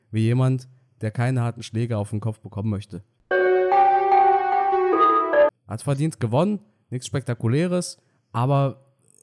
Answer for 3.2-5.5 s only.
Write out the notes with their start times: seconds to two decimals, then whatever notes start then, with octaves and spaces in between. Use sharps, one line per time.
3.31 F#4 C#5
3.72 G4 G5
4.12 F#4 G5
4.31 F#4
4.52 G4 G5
4.72 F#4
4.92 E4 A4
5.33 D4 D5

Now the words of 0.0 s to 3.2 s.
wie jemand, der keine harten Schläge auf den Kopf bekommen möchte.